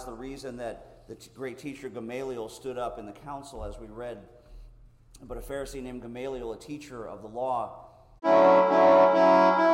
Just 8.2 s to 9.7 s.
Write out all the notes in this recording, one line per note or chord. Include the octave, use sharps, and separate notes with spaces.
D3 F#3 A3 C#4 E4
D3 F#3 A3 C#4 E4
F#3 C#4 E4
E4